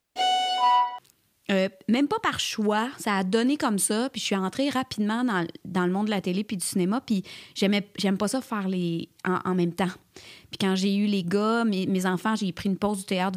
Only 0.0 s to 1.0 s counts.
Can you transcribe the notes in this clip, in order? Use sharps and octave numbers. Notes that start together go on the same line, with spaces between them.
F#5
B5